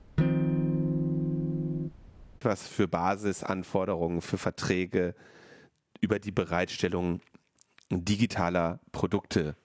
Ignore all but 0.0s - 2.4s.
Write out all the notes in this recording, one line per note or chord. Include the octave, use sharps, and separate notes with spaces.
D#3 F3 C4